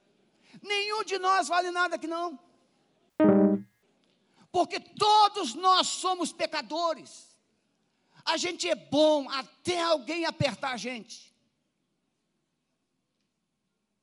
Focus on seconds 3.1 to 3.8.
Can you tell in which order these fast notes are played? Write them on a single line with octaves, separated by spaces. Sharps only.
D#4 G#3 G3